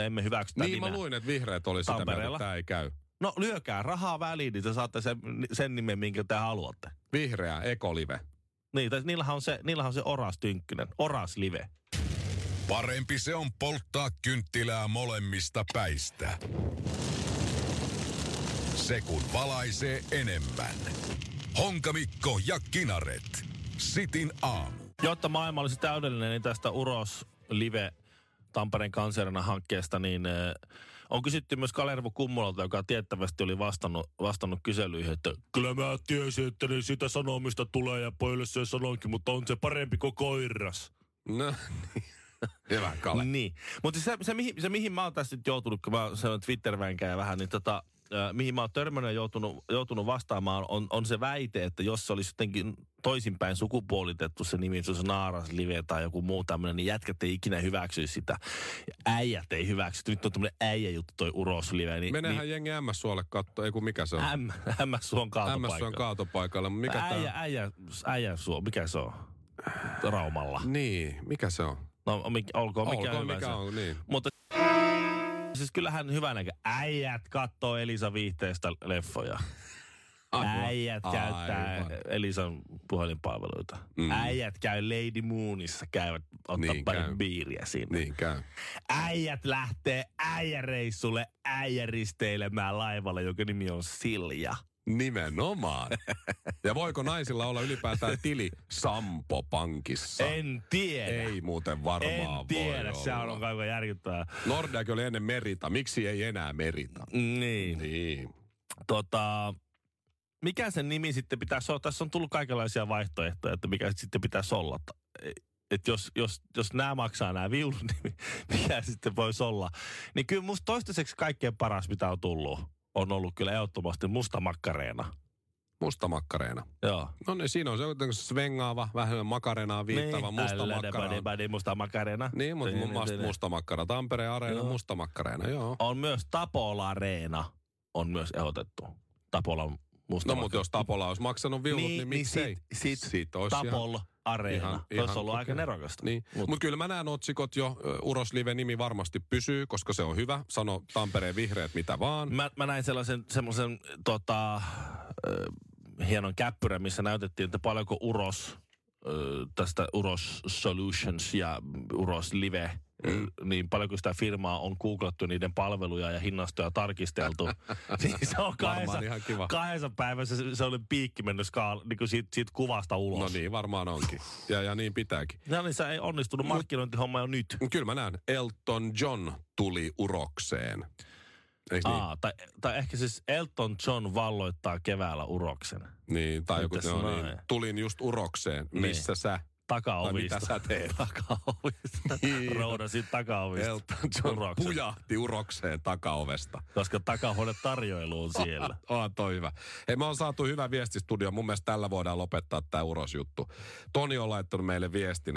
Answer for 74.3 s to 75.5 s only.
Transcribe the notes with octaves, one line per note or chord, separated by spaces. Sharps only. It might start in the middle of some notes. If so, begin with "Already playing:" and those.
F3 D#4 E4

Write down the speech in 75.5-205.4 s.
siis kyllähän hyvänäkö. Äijät kattoo Elisa Viihteestä leffoja. Aivan. Äijät käyttää Aivan. Elisan puhelinpalveluita. Mm. Äijät käy Lady Moonissa, käyvät ottaa Niin pari käy. biiriä sinne. Niin käy. Äijät lähtee äijäreissulle äijäristeilemään laivalle, joka nimi on Silja. Nimenomaan. Ja voiko naisilla olla ylipäätään tili Sampo Pankissa? En tiedä. Ei muuten varmaan en tiedä, voi se olla. on aivan järkyttävää. Nordea oli ennen Merita. Miksi ei enää Merita? Niin. Niin. Tota, mikä sen nimi sitten pitäisi olla? Tässä on tullut kaikenlaisia vaihtoehtoja, että mikä sitten pitäisi olla. Että jos, jos, jos nämä maksaa nämä viulut, niin mikä sitten voisi olla? Niin kyllä musta toistaiseksi kaikkein paras, mitä on tullut, on ollut kyllä ehdottomasti musta makkareena. Mustamakkareena. Joo. No niin, siinä on se svengaava, vähän makarenaa viittaava Niin. musta Älä, makkara. badi, badi, musta makkareena. Niin, mutta mun mielestä niin. musta makkara. Tampereen areena, Joo. musta makkareena, joo. On myös Tapola-reena on myös ehdotettu. Tapolan musta No mutta jos Tapola olisi maksanut viulut, niin, niin miksei? Sit, sit Siitä olisi Tapol ihan- Areena. ihan- Ihan, olisi ollut aika okei. nerokasta. Niin. Mutta Mut, kyllä mä näen otsikot jo. Ö, Uros Live-nimi varmasti pysyy, koska se on hyvä. Sano Tampereen vihreät mitä vaan. mä, mä näin sellaisen semmoisen tota, äh, hienon käppyrän, missä näytettiin, että paljonko Uros äh, tästä Uros Solutions ja Uros Live, mm. niin paljonko sitä firmaa on googlattu niiden palveluja ja hinnastoja tarkisteltu. niin se on kahdessa, ihan kiva. kahdessa päivässä se, se oli piikki mennyt skaal, niin kuin siitä, siitä kuvasta ulos. No niin, varmaan onkin. Ja, ja niin pitääkin. No niin, se ei onnistunut markkinointihomma jo nyt. Kyllä mä näen. Elton John tuli urokseen. Niin? Aa, tai, tai ehkä siis Elton John valloittaa keväällä uroksen. niin? Tai joku, no, niin. Tulin just urokseen. Niin. Missä sä? Takaovista. Tai mitä sä teet? Takaovista. Niin. Roudasit takaovista. Elton John Uroksen. pujahti urokseen takaovesta. Koska takahuone tarjoilu on siellä. On toi hyvä. Hei, me on saatu hyvä viestistudio. Mun mielestä tällä voidaan lopettaa tämä urosjuttu. Toni on laittanut meille viestin,